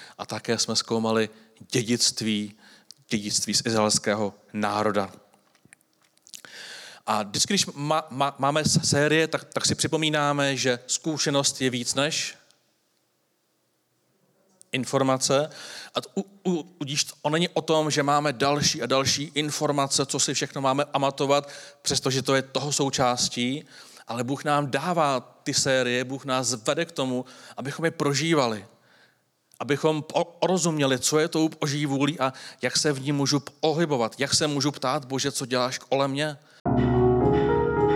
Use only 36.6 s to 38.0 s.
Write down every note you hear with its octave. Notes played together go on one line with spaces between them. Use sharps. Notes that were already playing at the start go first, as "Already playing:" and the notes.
C#2 B2 F4
F#4
D#2 C#3 F3 G#4
A#4
D#3 G#4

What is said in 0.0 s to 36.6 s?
a také jsme zkoumali dědictví, dědictví z izraelského národa. A vždycky, když má, má, máme série, tak, tak si připomínáme, že zkušenost je víc než informace. A u, u, to není o tom, že máme další a další informace, co si všechno máme amatovat, přestože to je toho součástí, ale Bůh nám dává ty série, Bůh nás vede k tomu, abychom je prožívali. Abychom rozuměli, co je to boží vůli a jak se v ní můžu pohybovat, jak se můžu ptát, Bože, co děláš kolem mě.